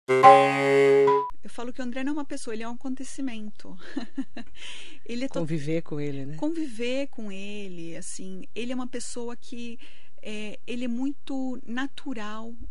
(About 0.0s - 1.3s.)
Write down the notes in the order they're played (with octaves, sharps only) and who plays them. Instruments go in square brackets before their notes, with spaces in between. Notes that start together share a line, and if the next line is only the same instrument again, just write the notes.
[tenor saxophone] C3
[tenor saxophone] C#3 [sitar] G#3 G#4 [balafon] C#5 G5 C6
[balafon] B5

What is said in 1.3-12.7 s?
Eu falo que o André não é uma pessoa, ele é um acontecimento. ele é conviver to... com ele, né? Conviver com ele, assim, ele é uma pessoa que é, ele é muito natural